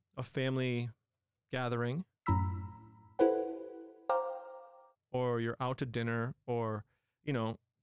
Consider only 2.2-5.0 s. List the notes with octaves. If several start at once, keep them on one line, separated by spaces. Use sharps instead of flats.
F#2 A2 A#5 B5 E6 B6
E4 G4 A4 B4 C5 F#5
C5 F5 G5 A#5 D6 F6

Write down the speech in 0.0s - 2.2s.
a family gathering,